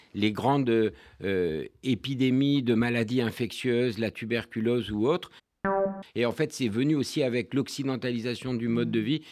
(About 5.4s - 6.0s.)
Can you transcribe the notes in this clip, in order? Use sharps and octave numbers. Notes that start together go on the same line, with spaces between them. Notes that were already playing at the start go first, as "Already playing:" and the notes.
G3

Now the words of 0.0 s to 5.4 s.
les grandes euh, épidémies de maladies infectieuses, la tuberculose ou autres.